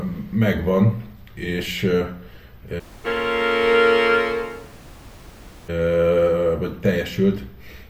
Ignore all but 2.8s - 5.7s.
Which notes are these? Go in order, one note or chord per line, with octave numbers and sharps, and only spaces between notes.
A#3 C#4 F4 A4 A#4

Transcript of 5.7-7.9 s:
vagy teljesült.